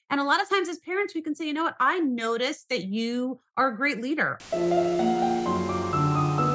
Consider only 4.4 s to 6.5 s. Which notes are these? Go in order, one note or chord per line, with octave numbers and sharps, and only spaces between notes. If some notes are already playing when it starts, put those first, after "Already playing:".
F3 E5
F5
E5
A#3 F#5
G5
F#2 C6
D6
D3 E6
D#6
B3 E6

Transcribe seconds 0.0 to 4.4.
And a lot of times as parents we can say you know what? I noticed that you are a great leader.